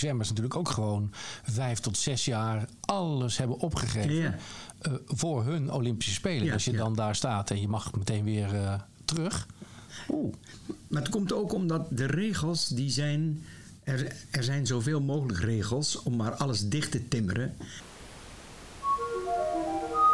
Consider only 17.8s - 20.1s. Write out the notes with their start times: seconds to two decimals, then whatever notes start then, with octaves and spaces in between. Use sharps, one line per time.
18.83 C#6
18.98 A#4
19.14 F#4
19.26 F5
19.38 D#5
19.53 E4
19.66 G5
19.81 A#4
19.93 D#6